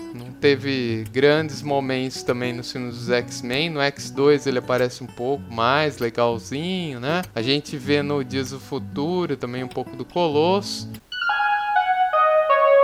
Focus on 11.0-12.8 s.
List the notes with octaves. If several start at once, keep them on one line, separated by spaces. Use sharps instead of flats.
F#6
F6
G#5
F#5
D#5
C#5